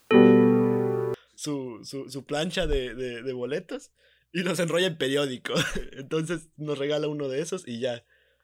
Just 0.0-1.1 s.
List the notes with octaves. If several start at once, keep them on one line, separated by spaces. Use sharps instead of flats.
B2 G3 B3 A4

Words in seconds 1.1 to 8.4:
su, su, su plancha de, de, de boletos y los enrolla en periódico. Entonces nos regala uno de esos y ya.